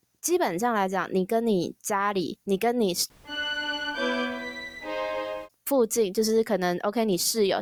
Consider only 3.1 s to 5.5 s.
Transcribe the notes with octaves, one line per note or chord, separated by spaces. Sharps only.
D4 F#6
B3 E4 B4 C#5 D6 G6
B6
D#4 G#4 C5